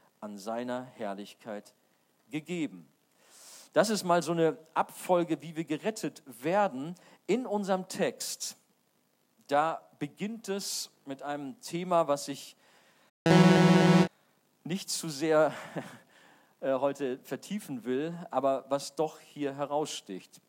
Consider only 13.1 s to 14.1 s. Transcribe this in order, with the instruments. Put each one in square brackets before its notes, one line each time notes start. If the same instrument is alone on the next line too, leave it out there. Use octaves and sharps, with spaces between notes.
[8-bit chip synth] E3 F#3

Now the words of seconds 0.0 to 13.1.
an seiner Herrlichkeit gegeben. Das ist mal so eine Abfolge, wie wir gerettet werden in unserem Text. Da beginnt es mit einem Thema, was ich